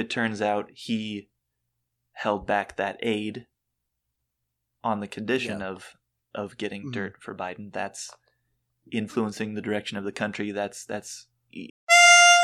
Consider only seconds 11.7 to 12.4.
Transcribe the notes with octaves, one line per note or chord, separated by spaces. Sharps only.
F5